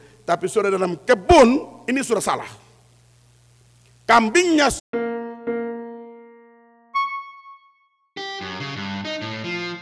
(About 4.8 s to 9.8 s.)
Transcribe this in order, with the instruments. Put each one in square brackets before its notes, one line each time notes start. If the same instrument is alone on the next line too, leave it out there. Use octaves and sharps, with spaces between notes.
[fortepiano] A#3
A#3
[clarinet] C#6
[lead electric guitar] G4
F#2
C#3
G2
D#4
A2
F3